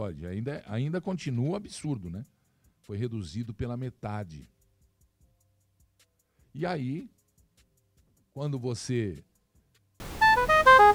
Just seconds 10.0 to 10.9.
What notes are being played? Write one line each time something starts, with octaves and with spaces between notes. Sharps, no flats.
A5
B4
D#5
C5
G#4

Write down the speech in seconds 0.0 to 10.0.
Olha, ainda, ainda continua absurdo, né? Foi reduzido pela metade. E aí, quando você